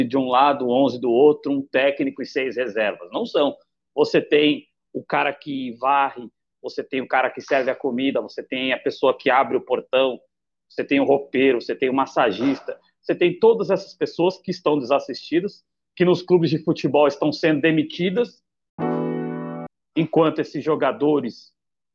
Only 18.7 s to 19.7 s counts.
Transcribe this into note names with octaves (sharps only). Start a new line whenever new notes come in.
E3 B3 D4 F#4 A4